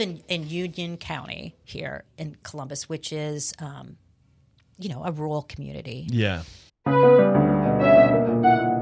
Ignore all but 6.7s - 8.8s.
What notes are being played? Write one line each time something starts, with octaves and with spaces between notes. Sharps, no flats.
C#3 B4
B3
G3
D2
G3
B2
C#4 E5
B2
A#3
A#2
E4 F#5
A#2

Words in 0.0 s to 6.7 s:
in, in Union County here in Columbus, which is, um, you know, a rural community. yeah,